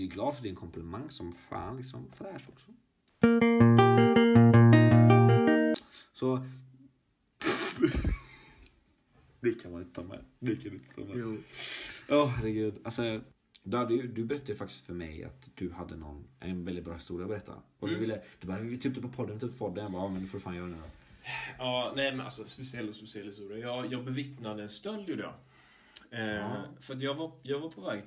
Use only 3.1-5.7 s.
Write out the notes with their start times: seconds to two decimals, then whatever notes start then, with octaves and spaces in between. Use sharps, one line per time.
3.23 A#3
3.41 A#3
3.60 A#2
3.79 G4
3.98 A#3
4.16 A#3
4.35 A#2
4.54 A#2
4.73 D#4
4.91 A#2
5.10 G4
5.29 A#3
5.47 D#4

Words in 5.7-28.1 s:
Så... det kan man inte ta med. Det kan inte ta med. Jo. Åh herregud. Alltså, du, du berättade faktiskt för mig att du hade någon, en väldigt bra historia att berätta. Och du ville, du bara, vi typ på podden, typ på podden. Jag bara, men du får fan göra det nu. Ja, nej men alltså speciell och speciell historia. Jag, jag bevittnade en stöld gjorde jag. Eh, Ja. För att jag var, jag var på väg